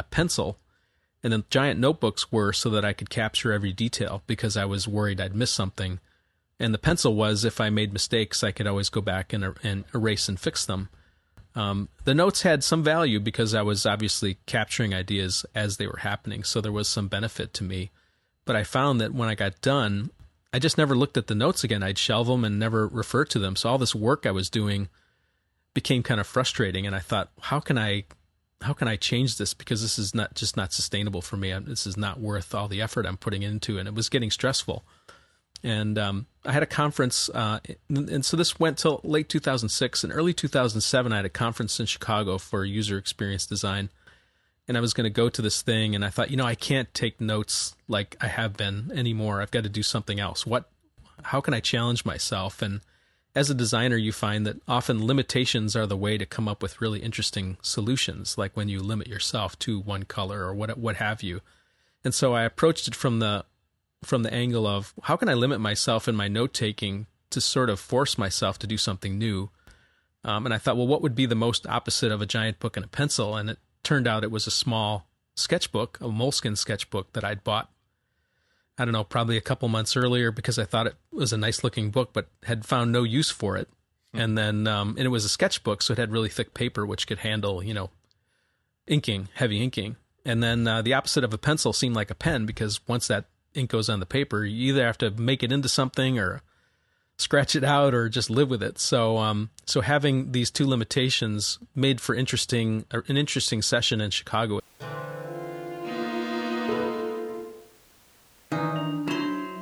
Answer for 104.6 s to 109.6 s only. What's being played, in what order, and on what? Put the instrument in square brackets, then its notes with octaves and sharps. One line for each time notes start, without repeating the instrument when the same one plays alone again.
[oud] D3 E3 C4
[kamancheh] F4
[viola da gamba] A#3 B3 D#4
[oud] G#3 B4 [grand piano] A4
[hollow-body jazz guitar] D#3 [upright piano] E3 [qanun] D#4 [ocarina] D5
[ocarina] D4 [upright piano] F7
[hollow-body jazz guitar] F#3 E4 [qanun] C5 C6 [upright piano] E7 F7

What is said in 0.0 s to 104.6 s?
a pencil and the giant notebooks were so that I could capture every detail because I was worried I'd miss something. And the pencil was if I made mistakes, I could always go back and, and erase and fix them. Um, the notes had some value because I was obviously capturing ideas as they were happening, so there was some benefit to me. But I found that when I got done, I just never looked at the notes again. I'd shelve them and never refer to them. So all this work I was doing became kind of frustrating. And I thought, how can I how can I change this because this is not just not sustainable for me. This is not worth all the effort I'm putting into, and it was getting stressful. And um, I had a conference, uh, and, and, so this went till late 2006. and early 2007, I had a conference in Chicago for user experience design, and I was going to go to this thing, and I thought, you know, I can't take notes like I have been anymore. I've got to do something else. What? How can I challenge myself? And as a designer, you find that often limitations are the way to come up with really interesting solutions, like when you limit yourself to one color or what what have you. And so I approached it from the from the angle of how can I limit myself in my note taking to sort of force myself to do something new. Um, and I thought, well, what would be the most opposite of a giant book and a pencil? And it turned out it was a small sketchbook, a moleskin sketchbook that I'd bought I don't know, probably a couple months earlier because I thought it was a nice looking book, but had found no use for it. Mm-hmm. And then, um, and it was a sketchbook, so it had really thick paper, which could handle, you know, inking, heavy inking. And then uh, the opposite of a pencil seemed like a pen because once that ink goes on the paper, you either have to make it into something or scratch it out or just live with it. So, um, so having these two limitations made for interesting, an interesting session in Chicago